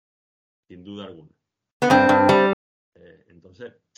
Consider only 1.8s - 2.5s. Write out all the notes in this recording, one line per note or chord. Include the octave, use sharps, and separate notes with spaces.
B3
G2 C4
G2
G3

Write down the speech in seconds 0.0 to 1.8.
Sin duda alguna.